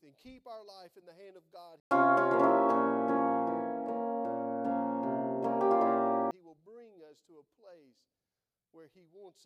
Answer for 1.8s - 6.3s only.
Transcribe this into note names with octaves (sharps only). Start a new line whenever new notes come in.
C3 C#4 F4
C#4 F4
F3 A#3
C#4 E4
A#2 C#4
F3 A#3 C#4
E3
A#3 C#4
A#2
F3 A#3 C#4
C3
G3 A#3 C#4
G4
F4
A#2 E4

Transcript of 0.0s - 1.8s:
and keep our life in the hand of God,